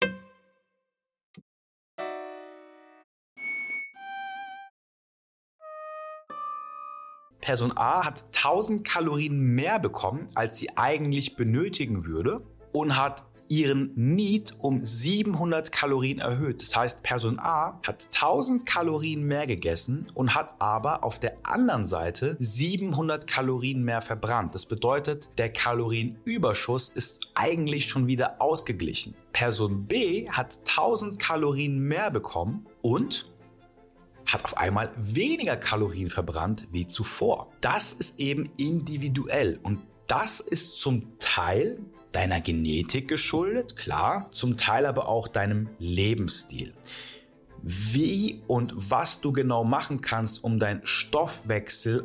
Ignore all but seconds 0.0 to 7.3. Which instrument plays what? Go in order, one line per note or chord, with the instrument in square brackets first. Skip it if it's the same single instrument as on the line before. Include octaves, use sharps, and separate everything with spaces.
[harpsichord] C5
[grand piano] D#4 F#4 D5 E5
[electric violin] C#7
G5
[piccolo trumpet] D#5
[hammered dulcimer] D5 [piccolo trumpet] D#6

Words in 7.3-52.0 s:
Person A hat 1000 Kalorien mehr bekommen, als sie eigentlich benötigen würde und hat ihren Need um 700 Kalorien erhöht. Das heißt, Person A hat 1000 Kalorien mehr gegessen und hat aber auf der anderen Seite 700 Kalorien mehr verbrannt. Das bedeutet, der Kalorienüberschuss ist eigentlich schon wieder ausgeglichen. Person B hat 1000 Kalorien mehr bekommen und hat auf einmal weniger Kalorien verbrannt wie zuvor. Das ist eben individuell und das ist zum Teil deiner Genetik geschuldet, klar, zum Teil aber auch deinem Lebensstil. Wie und was du genau machen kannst, um deinen Stoffwechsel